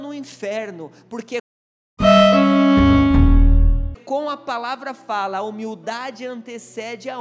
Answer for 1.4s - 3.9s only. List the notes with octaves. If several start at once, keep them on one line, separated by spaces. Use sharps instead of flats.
G3 D#5 E5
C#4
G1 D2
D#1 F2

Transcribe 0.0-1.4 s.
no inferno, porque